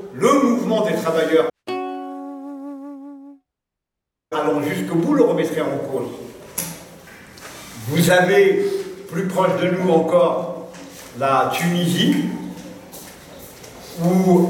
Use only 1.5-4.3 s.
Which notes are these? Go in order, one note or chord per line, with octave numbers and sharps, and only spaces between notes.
C#4 F#4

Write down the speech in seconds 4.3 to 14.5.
allant jusqu'au bout le remettrait en cause. Vous avez plus proche de nous encore la Tunisie, où